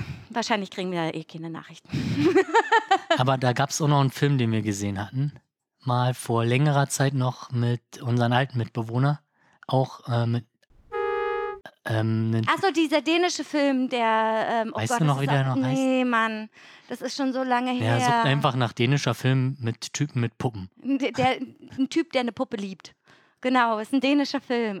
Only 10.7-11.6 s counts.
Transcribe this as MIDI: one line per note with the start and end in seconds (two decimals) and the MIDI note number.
10.93 11.52 67
10.93 11.52 68
10.93 11.47 70